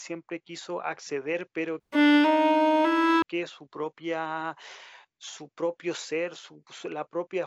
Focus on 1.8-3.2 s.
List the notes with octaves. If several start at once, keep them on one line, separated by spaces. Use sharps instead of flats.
D4
D#4
E4